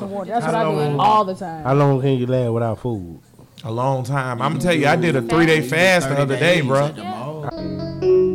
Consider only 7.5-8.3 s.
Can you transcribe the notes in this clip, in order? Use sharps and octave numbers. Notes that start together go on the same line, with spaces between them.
E4
F#2 C#3 E3 D#4
E4
F#3 F#4